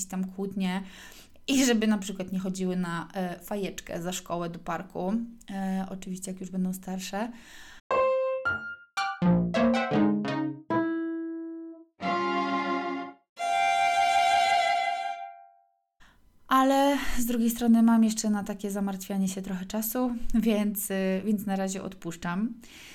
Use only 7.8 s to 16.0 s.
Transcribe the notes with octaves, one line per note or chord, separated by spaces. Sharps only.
C5
F6
G5 D6 F6 F#6
A#1 F3
A#3 C5 C#5 E5
C5 E5 F#5 G5
D3 G#3 D#4
C#3 D#4
E4
G3 C#4 F4 F5
F5 G5